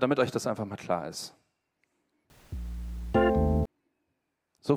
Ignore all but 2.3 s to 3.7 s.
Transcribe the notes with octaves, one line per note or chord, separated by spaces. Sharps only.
A#1
C2 A3 C4 F4
G#1 D#2